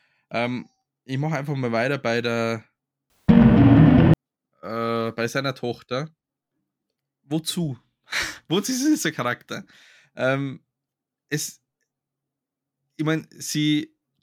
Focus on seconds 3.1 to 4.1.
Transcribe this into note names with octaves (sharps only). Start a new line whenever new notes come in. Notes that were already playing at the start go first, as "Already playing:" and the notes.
F#3 A#3
A#1 C3 A3
F#2 A#2 C#4 D4
D#2 D#3
E1 B3
F#2 B2 D#3 E3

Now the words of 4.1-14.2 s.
äh, bei seiner Tochter. Wozu? Wozu ist dieser Charakter? Ähm, es, ich meine, sie